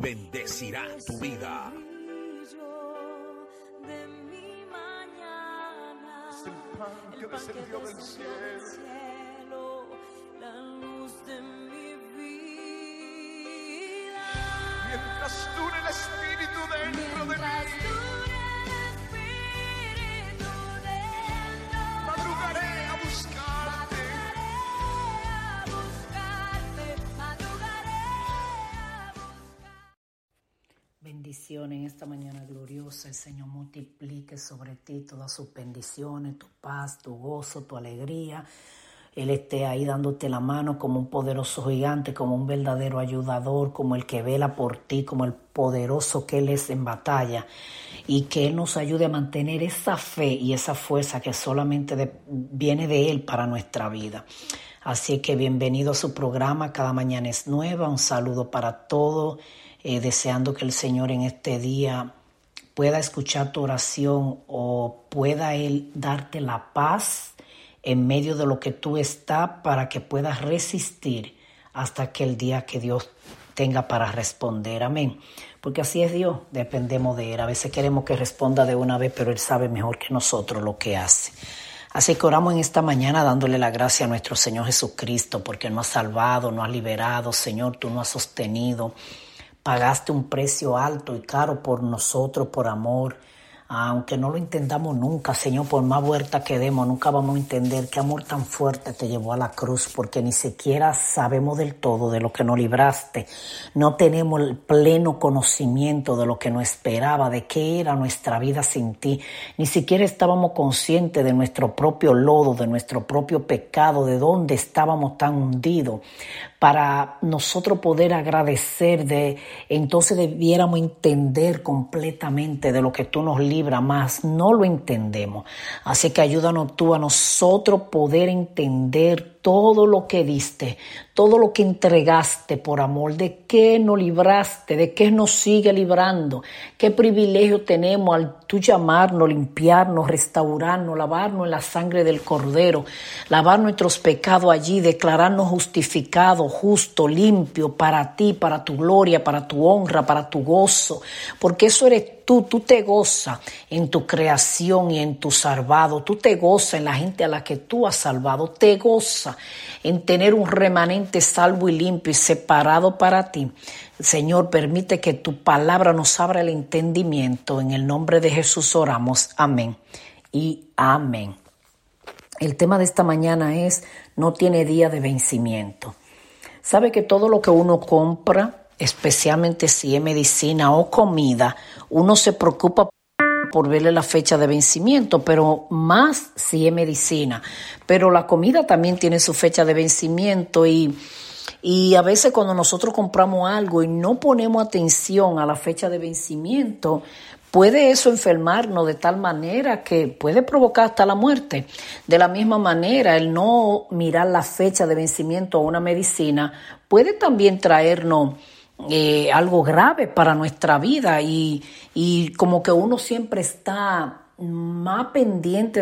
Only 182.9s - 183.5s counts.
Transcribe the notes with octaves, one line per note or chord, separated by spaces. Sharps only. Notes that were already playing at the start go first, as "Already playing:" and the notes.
D4